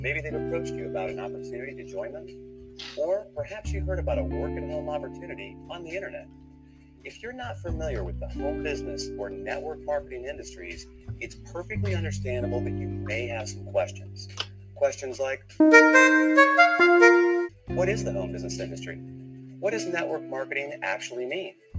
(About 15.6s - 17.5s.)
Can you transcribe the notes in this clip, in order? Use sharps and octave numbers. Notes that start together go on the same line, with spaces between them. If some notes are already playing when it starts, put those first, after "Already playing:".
Already playing: D#4
A#4
C5
C#5
F5
F4 F5
A#4